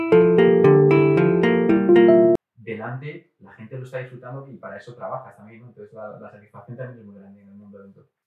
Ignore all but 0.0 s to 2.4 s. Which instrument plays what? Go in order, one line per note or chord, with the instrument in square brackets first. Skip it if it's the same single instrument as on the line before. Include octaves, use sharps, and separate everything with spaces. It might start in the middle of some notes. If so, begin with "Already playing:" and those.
Already playing: [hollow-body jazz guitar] E4
[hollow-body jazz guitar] F3 [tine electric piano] A4
[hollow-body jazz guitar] A#3 [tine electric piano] G4
[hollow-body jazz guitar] D3 [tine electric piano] G4
[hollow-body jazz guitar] E4
F3
A#3
[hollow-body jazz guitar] G3 [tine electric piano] E4
[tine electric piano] F4
[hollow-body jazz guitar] A#3
[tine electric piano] E5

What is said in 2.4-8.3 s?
delante, la gente lo está disfrutando y para eso trabajas también, ¿no? Entonces la, satisfacción también es muy grande en el mundo evento.